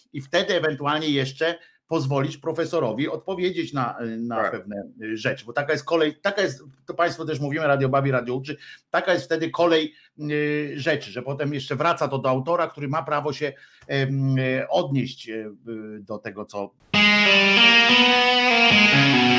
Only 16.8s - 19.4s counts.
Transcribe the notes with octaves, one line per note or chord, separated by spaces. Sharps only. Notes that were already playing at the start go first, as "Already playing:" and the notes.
G#3
G3
A#3
B3
A#3
G#3
C#3
B2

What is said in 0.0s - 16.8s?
i wtedy ewentualnie jeszcze pozwolić profesorowi odpowiedzieć na, na Tak. pewne y, rzeczy, bo taka jest kolej, taka jest, to Państwo też mówimy, Radio Bawi, Radio Uczy, taka jest wtedy kolej y, rzeczy, że potem jeszcze wraca to do autora, który ma prawo się odnieść do tego, co